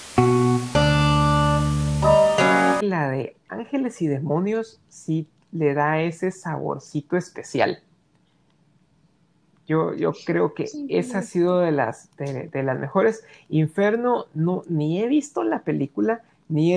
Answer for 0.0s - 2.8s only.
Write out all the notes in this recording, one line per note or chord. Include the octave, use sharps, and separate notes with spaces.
B2 F#4
D2 D4
G3 D#5 A#5
F#3 A#3 C#4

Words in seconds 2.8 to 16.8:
la de Ángeles y Demonios sí le da ese saborcito especial. Yo, yo creo que esa ha sido de las, de, las mejores. Inferno, no, ni he visto la película, ni he